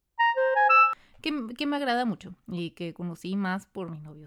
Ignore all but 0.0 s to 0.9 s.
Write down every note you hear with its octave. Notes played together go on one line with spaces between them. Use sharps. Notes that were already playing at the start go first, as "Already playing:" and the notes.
A#5
C5
G#5
E6